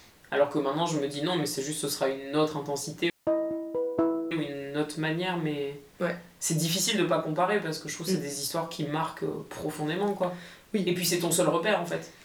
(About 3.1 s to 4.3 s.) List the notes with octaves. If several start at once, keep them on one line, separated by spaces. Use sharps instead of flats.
E4 D#5
E4
B4
E4 B4 E5